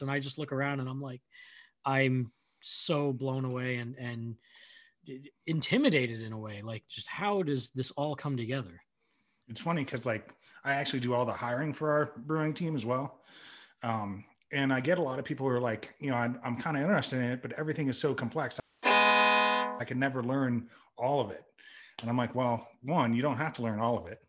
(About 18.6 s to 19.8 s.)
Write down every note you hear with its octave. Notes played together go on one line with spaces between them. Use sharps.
G#3 B3